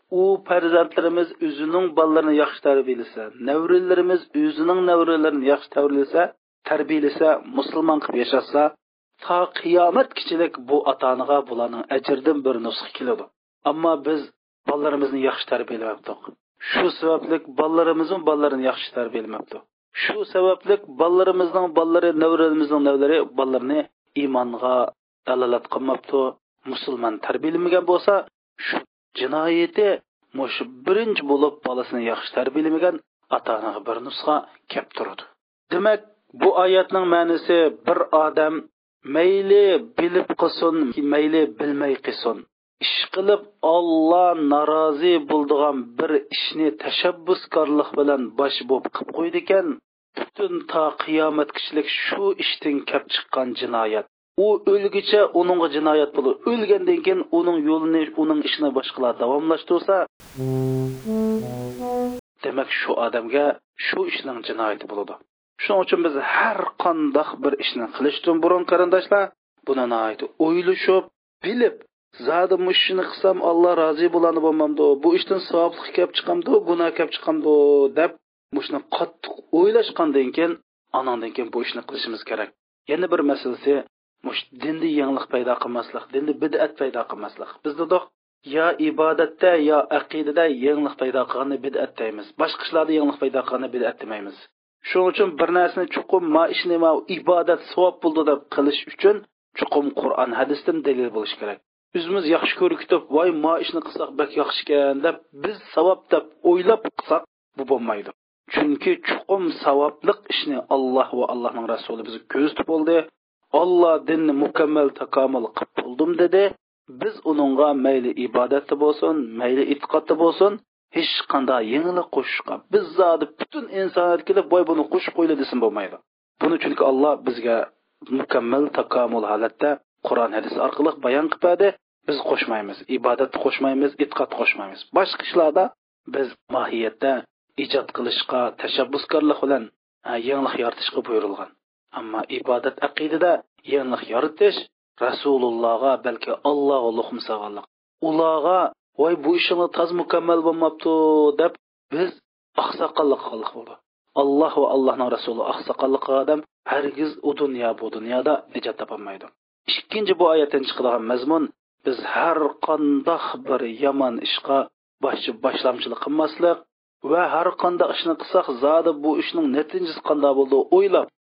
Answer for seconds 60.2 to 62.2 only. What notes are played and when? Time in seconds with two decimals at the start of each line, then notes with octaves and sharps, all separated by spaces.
60.37 C3
61.06 A3
61.39 B2
61.79 B3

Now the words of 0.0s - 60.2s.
u farzandlarimiz o'zining bolalarini yaxshi tarbiyalasa navrilarimiz o'zining navralarini yaxshi tarbiyalasa tarbiyalasa musulmon qilib yashasa to qiyomatgachilik bu ota onaga bularning ajridan bir nusxa keladi. Ammo biz bolalarimizni yaxshi tarbiyalamabdiq shu sababli bolalarimizning bolalarini yaxshi tarbiyalamabdi shu sababli bolalarimizning bolalari navrarimizning navlari bolalarini iymonga dalolat qilmabdi. Musulmon tarbiyalamagan bo'lsa shu jinoyati mushu birinchi bo'lib bolasini yaxshi tarbiyalamagan ota onaga bir nusxa kelib turadi. Demak bu oyatning ma'nosi bir odam mayli bilib qilsin mayli bilmay qilsin. Ish qilib olloh norozi bo'ldigan bir ishni tashabbuskorlik bilan bosh bo'lib qilib qo'ydi ekan butun to qiyomatgachilik shu ishdan kelib chiqqan jinoyat. U o'lgicha uningga jinoyat bo'ladi o'lgandan keyin uning yo'lini uning ishini boshqalar davomlashtirsa